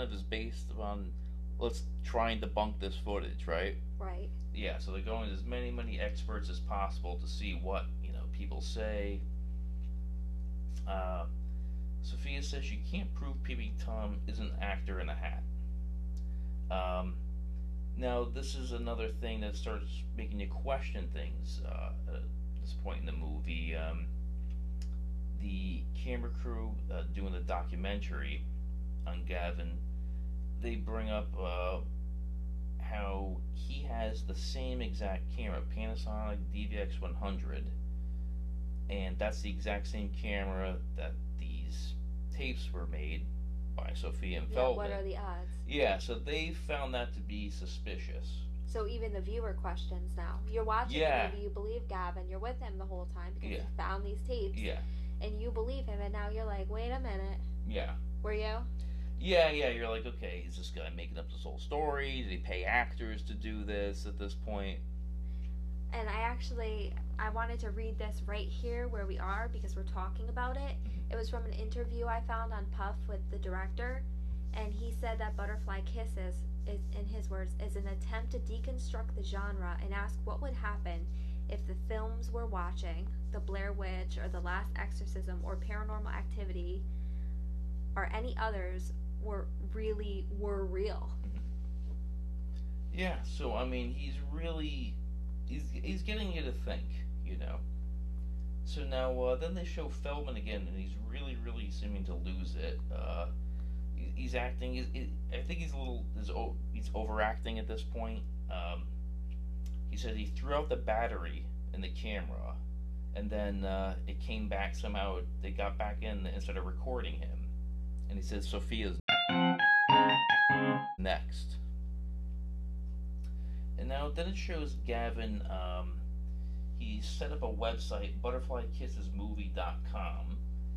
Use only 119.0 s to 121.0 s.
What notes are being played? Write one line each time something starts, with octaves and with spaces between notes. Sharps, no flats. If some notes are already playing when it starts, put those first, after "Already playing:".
F5
F3 C4 F#5
G#5
C#3 G#3 C4 A#5
A#5
G#5
C#3 G#3 C4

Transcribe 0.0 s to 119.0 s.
of it is based on let's try and debunk this footage, right? Right. Yeah, so they're going to as many many experts as possible to see what you know people say. Uh, Sophia says she can't prove Peeping Tom is an actor in a hat. Um, now this is another thing that starts making you question things uh, at this point in the movie. Um, the camera crew uh, doing the documentary on Gavin, they bring up uh, how he has the same exact camera, Panasonic DVX 100, and that's the exact same camera that these tapes were made by Sophia and Yeah, Feldman. what are the odds? Yeah, so they found that to be suspicious. So even the viewer questions now. You're watching Yeah. the movie, you believe Gavin, you're with him the whole time because Yeah. you found these tapes, Yeah, and you believe him, and now you're like, wait a minute, yeah. were you? Yeah, yeah, you're like, okay, is this guy making up this whole story? Did he pay actors to do this at this point? And I actually I wanted to read this right here where we are because we're talking about it. Mm-hmm. It was from an interview I found on Puff with the director, and he said that Butterfly Kisses is in his words is an attempt to deconstruct the genre and ask what would happen if the films we're watching, The Blair Witch or The Last Exorcism or Paranormal Activity or any others were really were real. Mm-hmm. Yeah, so I mean, he's really he's he's getting you to think, you know. So now uh, then they show Feldman again, and he's really really seeming to lose it. Uh, he- he's acting. He's, he, I think he's a little o- he's overacting at this point. Um, he said he threw out the battery in the camera, and then uh, it came back somehow. They got back in and started recording him, and he said Sophia's